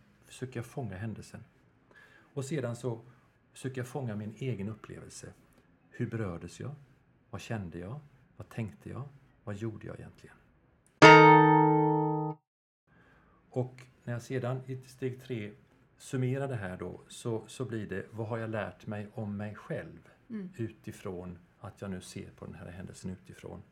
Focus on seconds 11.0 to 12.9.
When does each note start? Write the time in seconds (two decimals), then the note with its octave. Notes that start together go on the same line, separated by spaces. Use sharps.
11.02 D#3 A4 A#5